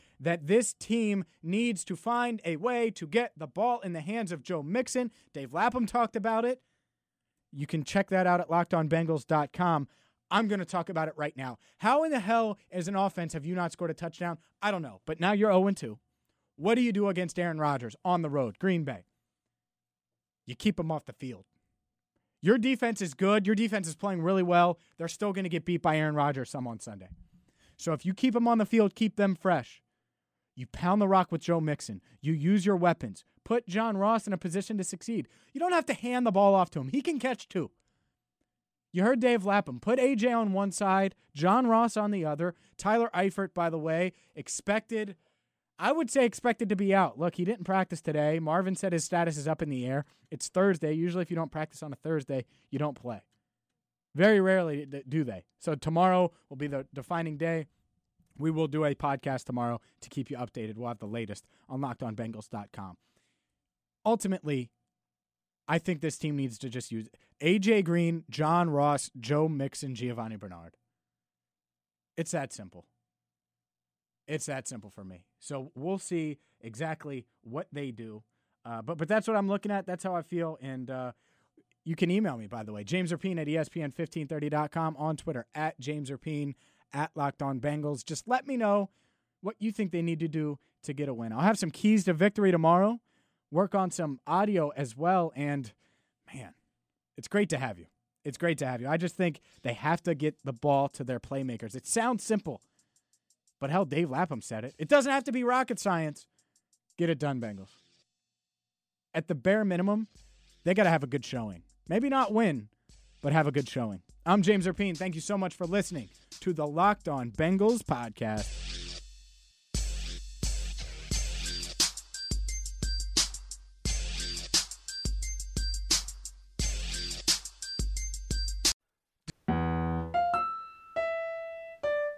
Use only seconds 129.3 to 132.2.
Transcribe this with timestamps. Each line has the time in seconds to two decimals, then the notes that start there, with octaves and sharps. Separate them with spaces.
129.48 E2
130.14 F5
130.34 E6
130.96 E5
131.83 D5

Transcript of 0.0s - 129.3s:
that this team needs to find a way to get the ball in the hands of Joe Mixon. Dave Lapham talked about it. You can check that out at lockedonbengals.com. I'm going to talk about it right now. How in the hell, as an offense, have you not scored a touchdown? I don't know. But now you're 0 2. What do you do against Aaron Rodgers on the road, Green Bay? You keep him off the field. Your defense is good. Your defense is playing really well. They're still going to get beat by Aaron Rodgers some on Sunday. So if you keep them on the field, keep them fresh. You pound the rock with Joe Mixon. You use your weapons. Put John Ross in a position to succeed. You don't have to hand the ball off to him. He can catch too. You heard Dave Lapham. Put AJ on one side, John Ross on the other. Tyler Eifert, by the way, expected, I would say expected to be out. Look, he didn't practice today. Marvin said his status is up in the air. It's Thursday. Usually, if you don't practice on a Thursday, you don't play. Very rarely do they. So tomorrow will be the defining day. We will do a podcast tomorrow to keep you updated. We'll have the latest on lockedonbengals.com. Ultimately, I think this team needs to just use AJ Green, John Ross, Joe Mixon, Giovani Bernard. It's that simple. It's that simple for me. So we'll see exactly what they do. Uh, but but that's what I'm looking at. That's how I feel. And uh, you can email me, by the way, James Rapien at ESPN1530.com, on Twitter, at James Rapien at Locked On Bengals. Just let me know what you think they need to do to get a win. I'll have some keys to victory tomorrow, work on some audio as well. And man, it's great to have you. It's great to have you. I just think they have to get the ball to their playmakers. It sounds simple, but hell, Dave Lapham said it. It doesn't have to be rocket science. Get it done, Bengals. At the bare minimum, they got to have a good showing. Maybe not win, but have a good showing. I'm James Rapien. Thank you so much for listening to the Locked On Bengals podcast.